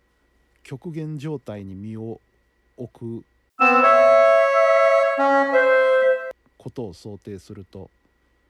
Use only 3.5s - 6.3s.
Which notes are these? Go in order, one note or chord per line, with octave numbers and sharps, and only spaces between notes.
B3 C4 E6
C#5 E5
C#4
C5 E5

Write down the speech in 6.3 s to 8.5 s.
ことを想定すると